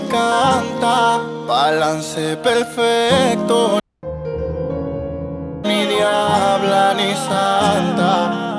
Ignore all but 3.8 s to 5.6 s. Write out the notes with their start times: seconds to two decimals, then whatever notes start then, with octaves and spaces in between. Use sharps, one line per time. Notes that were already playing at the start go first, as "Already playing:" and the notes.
4.03 D#2 C5
4.25 A#4
4.33 E1
4.38 C5
4.49 B4
4.63 C#3
4.70 C#5
4.94 E1
5.24 C#3